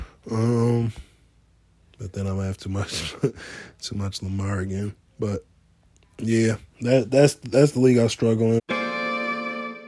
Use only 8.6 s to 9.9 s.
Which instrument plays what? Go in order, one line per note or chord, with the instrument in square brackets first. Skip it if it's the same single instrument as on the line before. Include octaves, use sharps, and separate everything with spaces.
[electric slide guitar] A#3 G#4 A4 [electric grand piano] C5 [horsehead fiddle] D5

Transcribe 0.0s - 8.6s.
Um. But then I'm gonna have too much, too much Lamar again. But Yeah, that that's that's the league I struggle in.